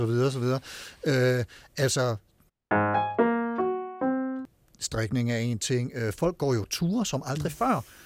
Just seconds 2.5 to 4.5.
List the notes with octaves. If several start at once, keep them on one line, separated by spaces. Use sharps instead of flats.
G#2
G#5
A#3
F#4
C4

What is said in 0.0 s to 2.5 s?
osv. Øh, altså,